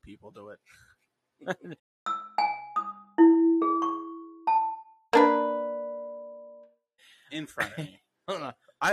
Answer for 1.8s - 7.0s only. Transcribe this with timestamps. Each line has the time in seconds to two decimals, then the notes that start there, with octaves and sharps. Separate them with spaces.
2.06 E6
2.38 G#5
2.76 D#6
3.18 E4
3.62 G#4
3.82 C#6
4.47 A5
5.13 A#3 D4 B4